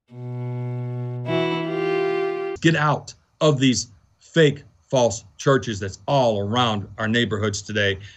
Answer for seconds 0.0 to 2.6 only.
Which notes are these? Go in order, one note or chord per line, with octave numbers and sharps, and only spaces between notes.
B2
E3 E4 F#4
F4 G4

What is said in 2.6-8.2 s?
Get out of these fake, false churches that's all around our neighborhoods today.